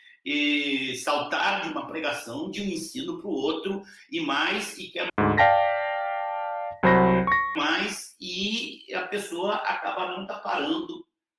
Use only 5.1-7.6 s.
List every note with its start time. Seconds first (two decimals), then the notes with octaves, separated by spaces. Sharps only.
5.18 D2 G#2
5.37 D5 F5 G5 A5 A#6 B6
6.83 C2 F#3 C5 B5 A#6
7.27 C#6 A#6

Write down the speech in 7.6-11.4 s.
mais, e a pessoa acaba não parando